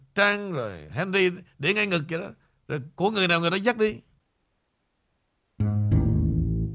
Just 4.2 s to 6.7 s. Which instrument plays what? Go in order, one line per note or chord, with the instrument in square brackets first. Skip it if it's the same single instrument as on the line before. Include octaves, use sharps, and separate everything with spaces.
[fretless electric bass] G#2
[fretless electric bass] D#1 E2 D#3 [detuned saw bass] A1